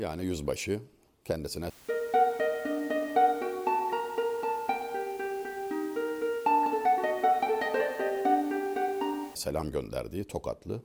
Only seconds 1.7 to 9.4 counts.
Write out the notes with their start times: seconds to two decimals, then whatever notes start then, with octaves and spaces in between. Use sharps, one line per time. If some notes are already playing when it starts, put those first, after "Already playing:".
1.88 A#4 D#5
2.14 A#4 F#5
2.39 A#4 D#5
2.65 D4 D#5
2.90 D4 D#5
3.16 A#4 F#5
3.41 F#4 G5
3.66 F#4 A5
3.92 A#4 A#5
4.18 A#4 A#5
4.43 A#4 A5
4.68 A#4 G5
4.94 G4
5.19 G4
5.45 G4
5.71 D#4
5.96 A#4
6.21 A#4
6.46 D4 A5
6.66 A5
6.72 A4
6.85 F#5
6.98 F#4
7.04 D#5
7.23 A4 F#5
7.42 G5
7.49 A4
7.61 D#5
7.74 A4 C5
7.80 D5
7.99 G4 D#5
8.25 D4 F#5
8.51 G4
8.76 G4 F#5
9.01 D4 A#5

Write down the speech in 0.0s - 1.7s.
yani yüzbaşı kendisine